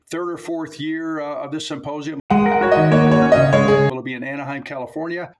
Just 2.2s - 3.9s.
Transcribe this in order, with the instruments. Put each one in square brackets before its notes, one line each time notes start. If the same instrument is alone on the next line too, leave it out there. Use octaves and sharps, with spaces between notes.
[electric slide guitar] G#3 [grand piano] F#5
[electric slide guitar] A#4
[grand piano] F#5
[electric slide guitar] F#4 [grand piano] C#5
[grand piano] D#5
[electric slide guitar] D#3
[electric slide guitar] A#3 [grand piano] C#5
[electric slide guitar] F#4 [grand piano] C#5
[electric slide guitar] C#4
[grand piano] D#5
[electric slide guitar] C#3
[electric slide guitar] G#3 [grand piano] C#5
[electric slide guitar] C#3 [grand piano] G#4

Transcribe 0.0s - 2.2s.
Third or fourth year uh, of this symposium.